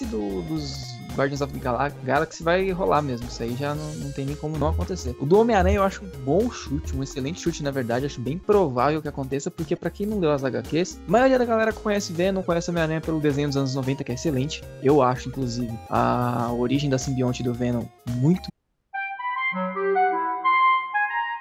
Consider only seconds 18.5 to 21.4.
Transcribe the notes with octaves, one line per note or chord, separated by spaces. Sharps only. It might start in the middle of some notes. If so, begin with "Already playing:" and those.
G5
B5
C6
F#3
G4
F#5
E4
C6
G#5
A#5